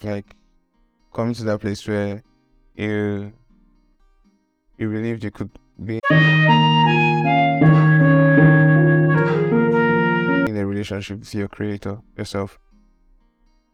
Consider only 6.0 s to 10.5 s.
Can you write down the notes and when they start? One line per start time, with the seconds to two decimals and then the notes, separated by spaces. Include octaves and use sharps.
6.03 C#5
6.10 D#3 D#5
6.47 A#3 A#5
6.85 F4 G#5
7.24 C#4 F5
7.61 D#3 C#5
8.00 C#4 C#5
8.37 D#3
8.75 F4
9.06 C#5
9.13 F3 A#4
9.33 G#4
9.51 A#3 A#4
9.70 A#4
9.89 F3
10.28 C#4